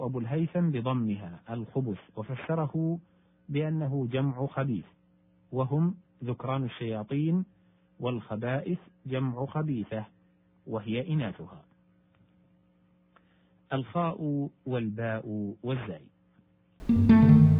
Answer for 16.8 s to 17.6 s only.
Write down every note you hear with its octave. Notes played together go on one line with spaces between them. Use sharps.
A#3
G2
A3
G2 D3
D#3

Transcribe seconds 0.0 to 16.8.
أبو الهيثم بضمها الخبث وفسره بأنه جمع خبيث وهم ذكران الشياطين والخبائث جمع خبيثة وهي إناثها. الخاء والباء والزاي.